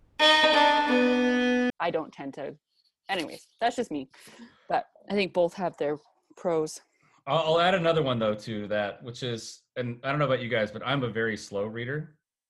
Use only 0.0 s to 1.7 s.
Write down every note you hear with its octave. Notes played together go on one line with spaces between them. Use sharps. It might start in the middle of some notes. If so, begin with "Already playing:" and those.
D#4
D4
B3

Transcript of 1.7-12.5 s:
I don't tend to anyways, that's just me. But I think both have their pros. I'll, I'll add another one though to that, which is, and I don't know about you guys, but I'm a very slow reader.